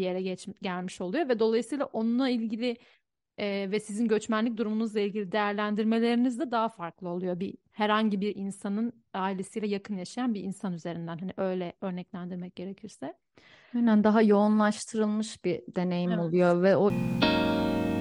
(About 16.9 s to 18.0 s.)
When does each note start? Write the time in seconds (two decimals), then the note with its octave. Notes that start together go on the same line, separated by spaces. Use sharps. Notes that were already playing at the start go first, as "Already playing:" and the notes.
Already playing: C2 A#2 F3
17.22 G#2 F#3 A#3 C#4 D#4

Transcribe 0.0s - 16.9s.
yere geç, gelmiş oluyor ve dolayısıyla onunla ilgili e, ve sizin göçmenlik durumunuzla ilgili değerlendirmeleriniz de daha farklı oluyor. Bir herhangi bir insanın ailesiyle yakın yaşayan bir insan üzerinden hani öyle örneklendirmek gerekirse. Aynen daha yoğunlaştırılmış bir deneyim Evet. oluyor ve o